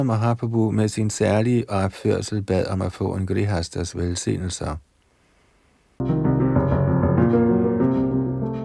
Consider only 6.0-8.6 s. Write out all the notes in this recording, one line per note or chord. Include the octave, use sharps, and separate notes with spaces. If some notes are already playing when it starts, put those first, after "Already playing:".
Already playing: C2 F4
D#3
C2
C3
F#1
F#1
F2
F#1
A#2
A#3
F#3
A#3
C3
C2
C3
C3
A3